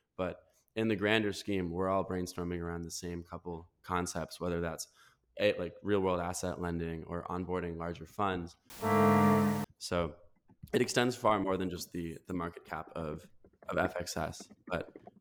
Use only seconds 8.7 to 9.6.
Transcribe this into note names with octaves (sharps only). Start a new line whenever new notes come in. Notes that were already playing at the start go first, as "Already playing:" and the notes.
G#2 D3 A3 A#3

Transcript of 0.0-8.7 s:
But in the grander scheme, we're all brainstorming around the same couple concepts, whether that's a, like real world asset lending or onboarding larger funds.